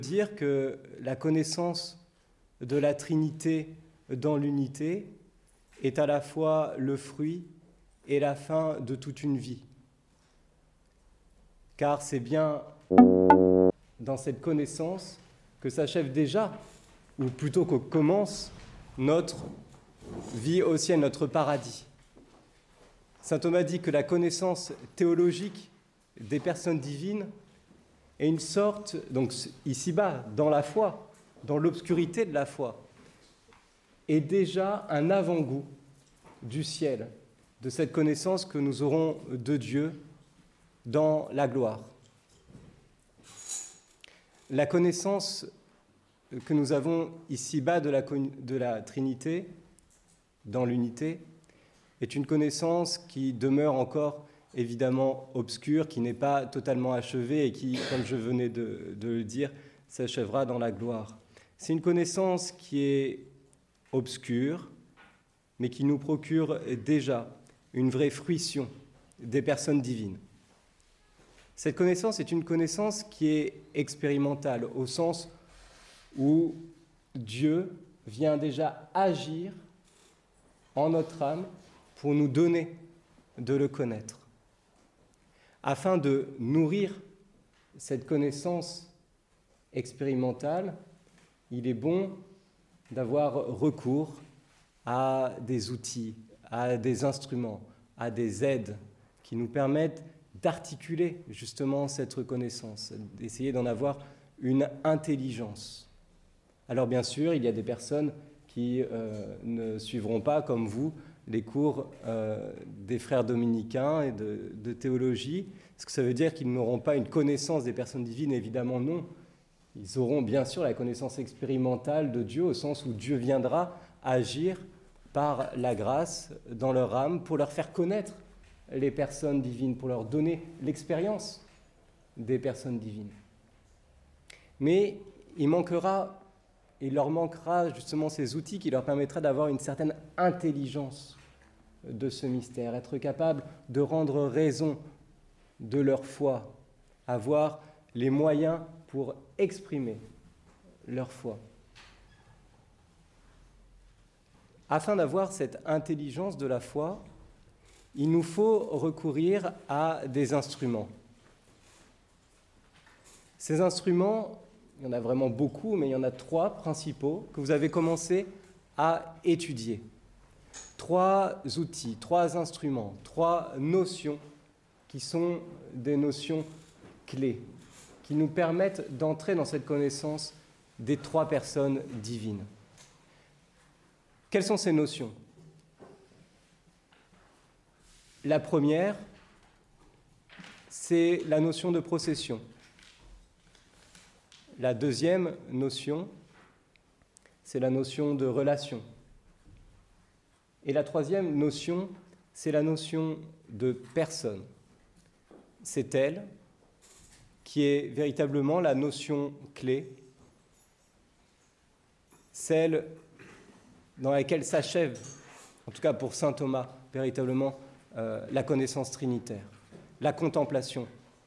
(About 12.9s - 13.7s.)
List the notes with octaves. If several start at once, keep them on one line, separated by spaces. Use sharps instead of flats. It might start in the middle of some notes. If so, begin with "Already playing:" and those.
Already playing: F#2
B3
D4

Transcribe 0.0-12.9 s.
dire que la connaissance de la Trinité dans l'unité est à la fois le fruit et la fin de toute une vie. Car c'est bien